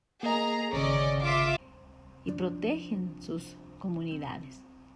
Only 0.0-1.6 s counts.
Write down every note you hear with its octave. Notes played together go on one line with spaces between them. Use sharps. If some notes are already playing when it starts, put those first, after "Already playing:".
A#3 G#4 D#5 A#5
G#1 C#3 C#4 D5 D#5
F4 E5 D6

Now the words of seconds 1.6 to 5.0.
y protegen sus comunidades.